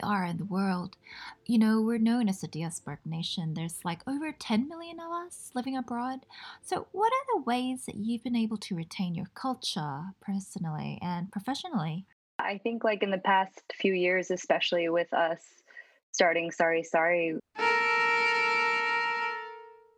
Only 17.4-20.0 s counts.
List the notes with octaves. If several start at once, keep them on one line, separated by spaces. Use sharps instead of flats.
A4 A#4